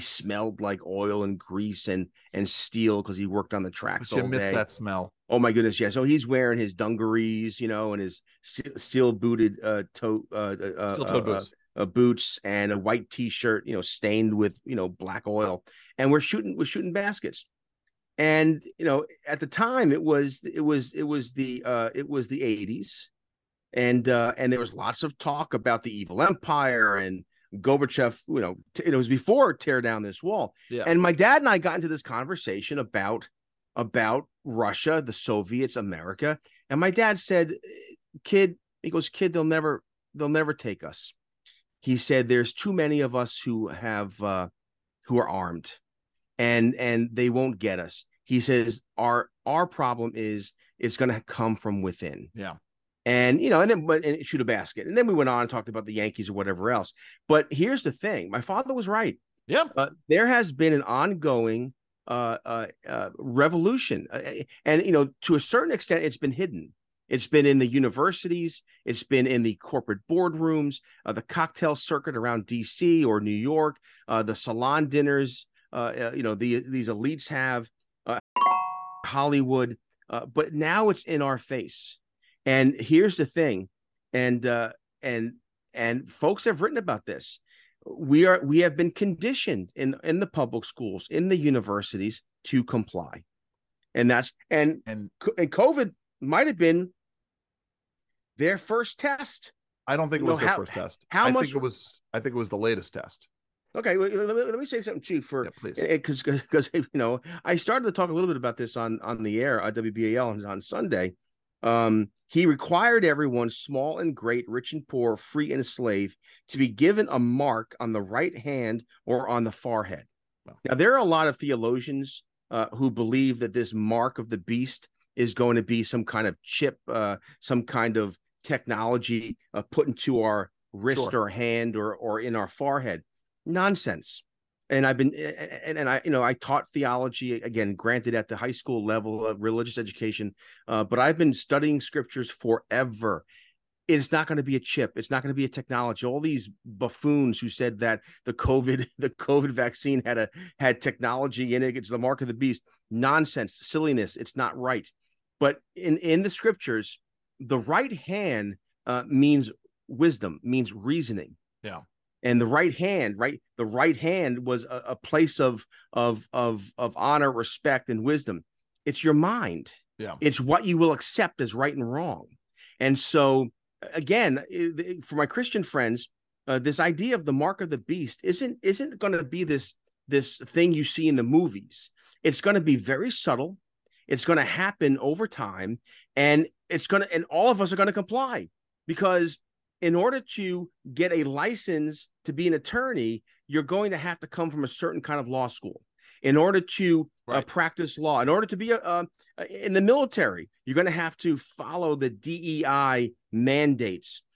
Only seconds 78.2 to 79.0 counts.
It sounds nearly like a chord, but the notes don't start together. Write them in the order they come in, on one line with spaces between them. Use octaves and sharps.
B5 C#6 F#5 A#5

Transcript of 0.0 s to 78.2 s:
smelled like oil and grease and and steel because he worked on the tracks you all miss day. that smell. Oh my goodness, yeah. So he's wearing his dungarees, you know, and his steel booted uh toe uh, uh, uh, uh, boots. uh, boots and a white t-shirt, you know, stained with you know black oil, and we're shooting we're shooting baskets. And you know, at the time, it was it was it was the uh it was the eighties, and uh and there was lots of talk about the evil empire and Gorbachev. You know, t- it was before tear down this wall. Yeah. And my dad and I got into this conversation about about Russia, the Soviets, America, and my dad said, "Kid," he goes, "Kid, they'll never they'll never take us." He said, "There's too many of us who have uh, who are armed, and and they won't get us." He says, "Our our problem is it's going to come from within." Yeah. And you know, and then but and shoot a basket, and then we went on and talked about the Yankees or whatever else. But here's the thing: my father was right. Yep. Uh, there has been an ongoing uh, uh, uh, revolution, uh, and you know, to a certain extent, it's been hidden. It's been in the universities. It's been in the corporate boardrooms, uh, the cocktail circuit around D.C. or New York, uh, the salon dinners. Uh, uh, you know, the these elites have uh,